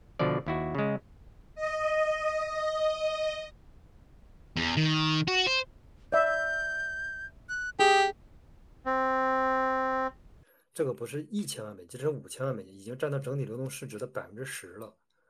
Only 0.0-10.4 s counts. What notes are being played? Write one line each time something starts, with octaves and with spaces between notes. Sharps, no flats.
B2 D3 F3 D5
D#2 E4 F#4
C#3 G#3
D#5
D#5
E2
D#3
F#4
C5
D5 E5 G6
F#6
G4 G#4 D#6
C4